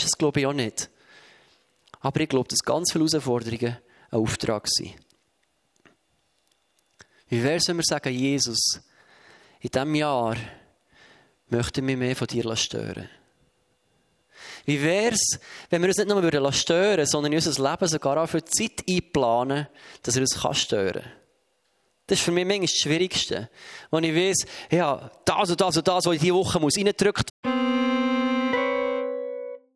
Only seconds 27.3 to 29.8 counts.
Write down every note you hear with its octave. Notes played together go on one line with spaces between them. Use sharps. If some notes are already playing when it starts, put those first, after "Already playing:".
B3 C4
B4 C#5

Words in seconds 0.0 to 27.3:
Das glaube ich auch nicht. Aber ich glaube, dass ganz viele Herausforderungen ein Auftrag sind. Wie wäre es, wenn wir sagen, Jesus, in diesem Jahr möchte ich mich mehr von dir stören? Wie wäre es, wenn wir uns nicht nur stören würden, sondern in unser Leben sogar auch für Zeit einplanen, dass er uns stören kann? Das ist für mich manchmal das Schwierigste. Wenn ich weiss, ja, das und das und das, was in diese Woche muss reingedrückt